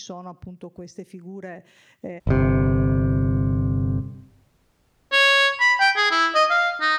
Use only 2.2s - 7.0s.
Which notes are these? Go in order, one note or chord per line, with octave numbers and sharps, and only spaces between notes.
G1 C3
C#5
B5
G5
G#4
E4
D#5
F5
D#4